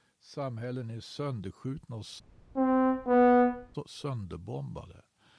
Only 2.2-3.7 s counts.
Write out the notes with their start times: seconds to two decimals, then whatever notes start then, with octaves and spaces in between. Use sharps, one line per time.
2.57 C4
3.08 B3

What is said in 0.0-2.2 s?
samhällen är sönderskjutna och